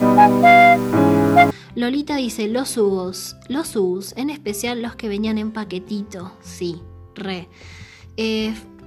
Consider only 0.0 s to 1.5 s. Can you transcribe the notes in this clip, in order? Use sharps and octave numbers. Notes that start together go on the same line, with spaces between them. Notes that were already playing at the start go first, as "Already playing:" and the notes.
Already playing: B2 G3 B3 D#4
G#5
F5
G#2 E3 G#3 C#4
F5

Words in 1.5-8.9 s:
Lolita dice los hugos, los hugos, en especial los que venían en paquetito. Sí, re. Eh,